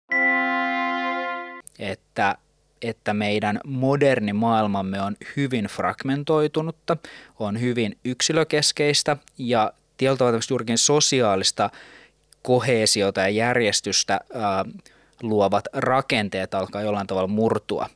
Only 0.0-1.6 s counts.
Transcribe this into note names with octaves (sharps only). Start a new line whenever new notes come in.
C4 F4 B6